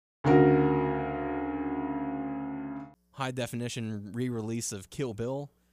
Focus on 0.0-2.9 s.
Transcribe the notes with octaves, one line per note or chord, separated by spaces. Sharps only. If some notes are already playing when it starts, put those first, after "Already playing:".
D2 C#3 F#4 A#4